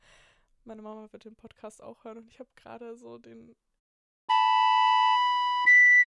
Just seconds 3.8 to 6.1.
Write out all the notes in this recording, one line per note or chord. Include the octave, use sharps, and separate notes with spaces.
A5 B5
B6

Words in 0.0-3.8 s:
meine Mama wird den Podcast auch hören und ich habe gerade so den